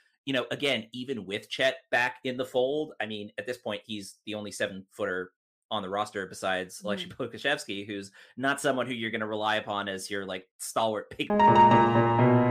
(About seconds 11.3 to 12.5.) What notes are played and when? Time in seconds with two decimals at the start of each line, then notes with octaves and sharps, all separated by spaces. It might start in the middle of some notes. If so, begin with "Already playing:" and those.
Already playing: G#3
11.40 A#5
11.47 A#2
11.55 A#5
11.71 A#2 A#5
11.95 A#2
12.19 B2